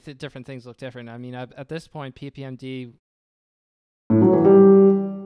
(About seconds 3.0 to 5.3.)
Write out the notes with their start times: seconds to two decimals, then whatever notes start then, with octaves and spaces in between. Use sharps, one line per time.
4.10 A2
4.22 F#3
4.33 E3
4.45 G3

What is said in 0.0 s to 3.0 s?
th- different things look different. I mean, at, at, this point, PPMD